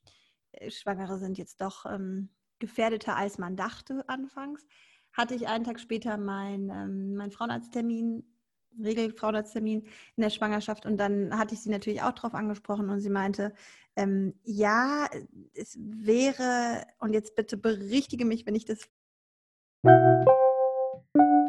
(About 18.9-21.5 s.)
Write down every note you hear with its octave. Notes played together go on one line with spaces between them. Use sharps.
B2 E4 F#4 E5 F#5 G6
C5 G5
D4 F#5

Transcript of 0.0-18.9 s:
äh, Schwangere sind jetzt doch ähm, gefährdeter, als man dachte anfangs, hatte ich einen Tag später meinen ähm, mein Frauenarzttermin, Regelfrauenarzttermin in der Schwangerschaft und dann hatte ich sie natürlich auch darauf angesprochen und sie meinte, ähm, ja, es wäre, und jetzt bitte berichtige mich, wenn ich das